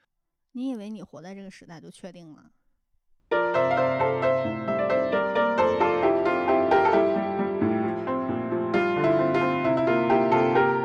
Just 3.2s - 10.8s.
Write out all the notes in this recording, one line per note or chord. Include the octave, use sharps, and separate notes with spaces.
F3 A#4 D5
C3 C5 E5
F5
C3 C5 E5
C3 A4 C5
C4 C5 E5
A2
G3 E5
D5
C4 C5 E5
G3 A#4 D5
A#3 A#4 D5
F2 A4 C5
F2 F4 A4
F3 E4 G4
C4 F4
C4 E4 G4
F3 G4 A#4
A4
G3 E4 G4
G3
G3
A2
F3
C4
A#2
F3
G3 F4
D3
E4
C4
F4
C4
C3 E4
E4
A#3 F4
A#3 E4 G4
C3 F4 A4
A#3 G4 A#4